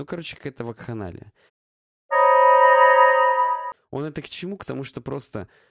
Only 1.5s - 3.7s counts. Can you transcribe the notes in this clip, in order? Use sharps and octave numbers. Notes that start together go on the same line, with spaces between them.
C5 C#5 D#5 A#5 B5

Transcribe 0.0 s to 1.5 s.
Ну, короче, какая-то вакханалия.